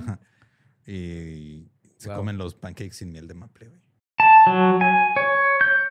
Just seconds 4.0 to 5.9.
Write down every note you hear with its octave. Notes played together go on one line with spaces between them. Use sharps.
A5
F#3
G#5
C#5
G6